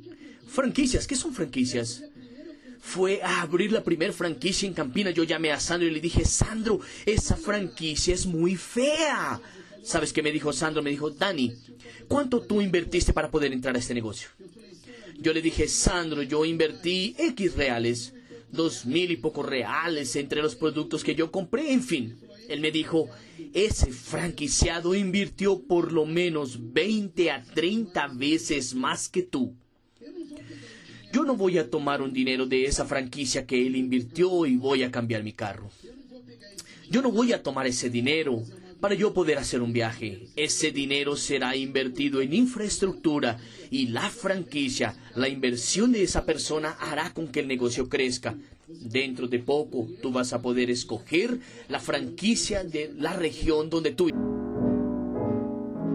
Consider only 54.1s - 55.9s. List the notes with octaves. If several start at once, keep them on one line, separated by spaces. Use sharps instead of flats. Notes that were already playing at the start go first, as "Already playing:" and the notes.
Already playing: C#2 B2 G#3 D4
C#2 B2 F#3 B3 D4
B2 A3 D4 G#4 B4
E3 G#3 C#4